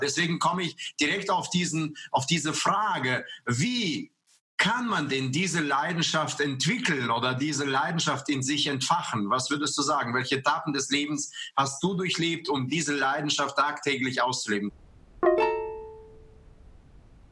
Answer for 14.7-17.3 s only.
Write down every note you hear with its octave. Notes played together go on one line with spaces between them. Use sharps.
F4 F#4 D#5
A4 A5 A#5